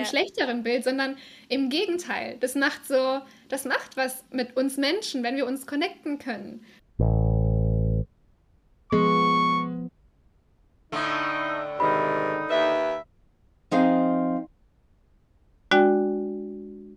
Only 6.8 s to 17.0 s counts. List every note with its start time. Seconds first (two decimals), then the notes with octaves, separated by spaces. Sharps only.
6.99 A1
8.92 F3 G#3 B3 C#6
10.92 A2 D3 A3 D#4
11.80 G#2 C3 D#3 D#4 B5
12.50 D#2 B4 E5
13.71 F3 C4 D#4 G#4 F5
15.71 G#3 D4 F#4 D5 G5